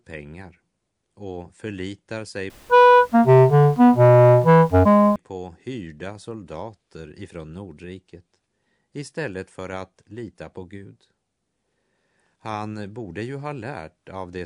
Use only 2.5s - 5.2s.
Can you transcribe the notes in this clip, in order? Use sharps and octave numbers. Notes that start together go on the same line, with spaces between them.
B4
A#3
C3
D3
B3
B2
E3
F#2
G#3